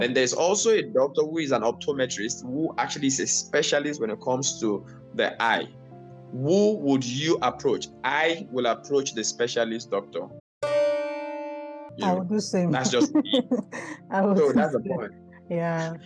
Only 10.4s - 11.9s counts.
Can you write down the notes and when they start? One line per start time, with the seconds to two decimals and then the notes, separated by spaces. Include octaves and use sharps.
10.63 D4 D#4